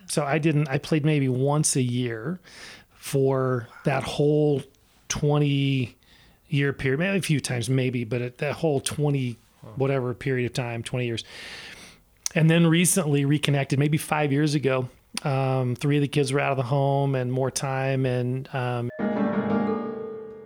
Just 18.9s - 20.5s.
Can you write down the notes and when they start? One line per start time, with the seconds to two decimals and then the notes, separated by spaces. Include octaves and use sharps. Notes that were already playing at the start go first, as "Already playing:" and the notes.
Already playing: D#5
18.99 G#3 A#3 C#4
19.16 G3 A3
19.22 C#4
19.33 G#3 A#3
19.44 C#4
19.50 G#3 A#3
19.67 A4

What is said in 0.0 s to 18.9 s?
So I didn't, I played maybe once a year for that whole 20 year period, maybe a few times, maybe, but at that whole 20 whatever period of time, 20 years. And then recently reconnected, maybe five years ago. Um, three of the kids were out of the home and more time and um,